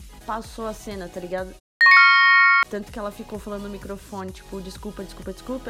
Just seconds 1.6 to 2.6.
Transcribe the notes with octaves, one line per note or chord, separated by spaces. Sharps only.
A#6
C#6
C#7
F6